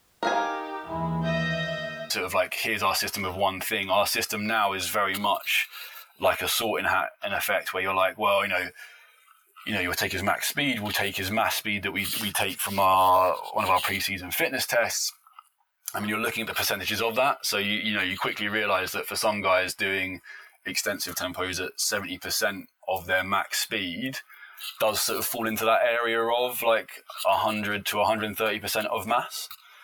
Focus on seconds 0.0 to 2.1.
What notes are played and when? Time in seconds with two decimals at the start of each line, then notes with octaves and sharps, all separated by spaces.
0.23 D#4 G4 A#4 F5 G#5
0.86 D#2 E3 G#3 E4
1.23 D#5 E5 G6 A#6